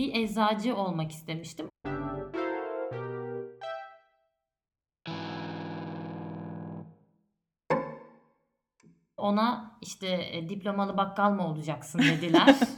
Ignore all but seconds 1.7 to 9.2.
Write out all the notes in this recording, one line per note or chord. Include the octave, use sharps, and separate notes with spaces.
G1 C#3 D4 G4 E5
E4 F#4 A4 A#4 C5 F5
B2 G4 A#4
E5 G5
G#2 E3
D#2 C#4 C5 A5